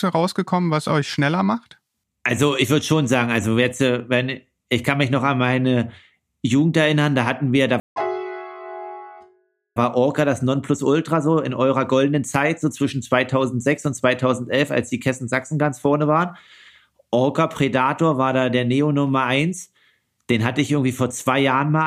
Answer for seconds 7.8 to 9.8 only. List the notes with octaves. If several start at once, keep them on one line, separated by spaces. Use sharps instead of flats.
F#4 G#4 E5 G#5 C6